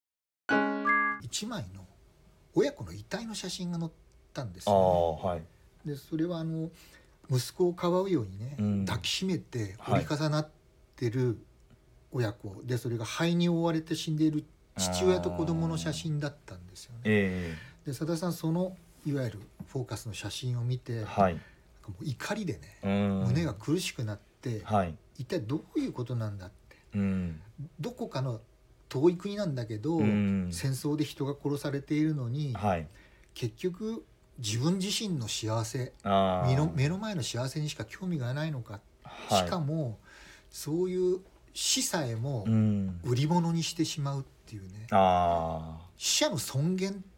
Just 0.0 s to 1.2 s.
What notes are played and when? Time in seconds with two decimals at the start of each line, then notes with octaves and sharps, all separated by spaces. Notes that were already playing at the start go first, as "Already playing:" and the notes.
0.49 G#3 C#4 F#6
0.85 D6 G#6 C7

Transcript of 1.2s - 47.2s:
1枚の 親子の遺体の写真が載ったんですあよ、あはい。ね。でそれはあの息子をかばうようにね、うん。抱きしめてはい。折り重なってる親子。でそれが灰に覆われて死んでいる父親と子供の写真だったんですよね。えで佐田さんそのいわゆるフォーカスの写真を見て、えはい。なんかもう怒りでね、うん。胸が苦しくなって、はい。一体どういうことなんだって。うん。どこかの遠い国なんだけど、うん。戦争で人が殺されているのに、はい。結局自分自身の幸せ目の目の前の幸せにしか興味がないのか、はい。しかもそういう死さえもうん。売り物にしてしまうっていうね、あ死者の尊厳っ